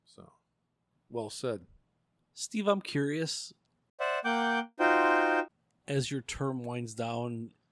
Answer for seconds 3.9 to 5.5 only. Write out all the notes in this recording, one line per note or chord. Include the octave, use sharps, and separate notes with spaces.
C5 D5 E5 F#5
A#3 F#5 G5 D6 G6
D#4 F4 F#4 C5 G5